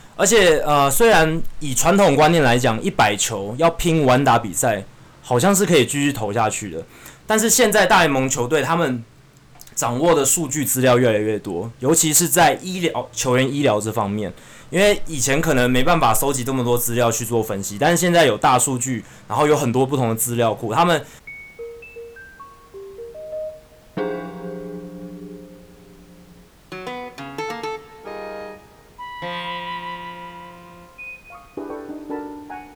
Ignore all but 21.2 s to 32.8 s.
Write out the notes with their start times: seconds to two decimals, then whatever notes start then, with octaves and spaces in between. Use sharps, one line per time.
21.27 C#7
21.59 A#4
21.82 E7
21.96 A#4
22.16 G6
22.40 C#6
22.74 G4
22.98 A#4
23.15 D#5
23.32 D#5
23.97 F3 F#3 D4 G4 G#4 C5
26.72 F#3
26.87 B3
27.18 C#3
27.38 A4
27.50 A#3
27.63 A4
28.05 G3 D#4 F4 G#4 A#4 D#5
28.98 B5
29.22 F3
30.98 D#7
31.30 F5 C#6 D#6
31.57 D4 E4 G4 G#4 B4
31.69 A4 B4 D5 G5 C#6
31.89 D4 D#4
32.09 D4 F#4 A4 A#4 A5 B5
32.50 F#5 G#5 A#5